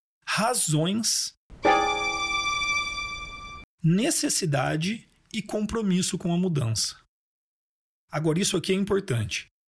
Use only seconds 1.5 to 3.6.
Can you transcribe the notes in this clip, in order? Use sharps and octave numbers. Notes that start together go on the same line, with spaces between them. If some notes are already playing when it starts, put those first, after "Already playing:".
E4 G#4 C5 D5 G5 D6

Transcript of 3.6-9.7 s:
necessidade e compromisso com a mudança. Agora, isso aqui é importante.